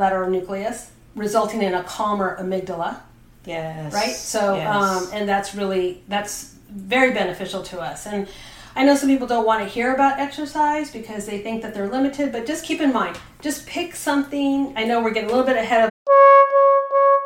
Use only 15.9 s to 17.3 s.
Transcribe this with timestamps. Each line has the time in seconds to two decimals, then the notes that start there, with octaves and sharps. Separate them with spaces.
16.09 C#5
16.52 C#5
16.92 C#5